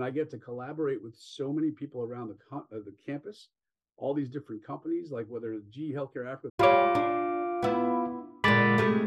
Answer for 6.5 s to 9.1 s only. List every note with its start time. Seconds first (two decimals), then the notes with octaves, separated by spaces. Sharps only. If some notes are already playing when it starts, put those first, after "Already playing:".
6.59 G3 F4 C#5 F5 D6
6.95 D4
7.63 B3 E4
8.44 A#2 D3 G#3 B5 D6 A6
8.78 C3 G#3 A3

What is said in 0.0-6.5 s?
I get to collaborate with so many people around the, co- uh, the campus, all these different companies, like whether GE Healthcare Africa,